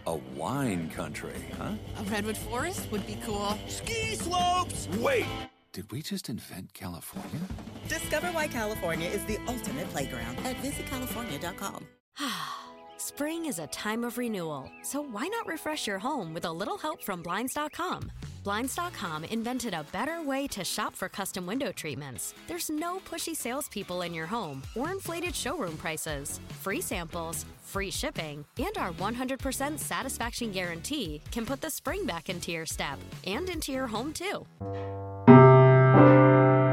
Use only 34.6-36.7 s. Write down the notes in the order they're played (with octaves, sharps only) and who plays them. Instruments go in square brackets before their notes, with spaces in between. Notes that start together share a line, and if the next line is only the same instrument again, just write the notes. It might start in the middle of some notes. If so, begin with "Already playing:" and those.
Already playing: [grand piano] G2
[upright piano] C3
[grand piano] G3 D4 G4 C5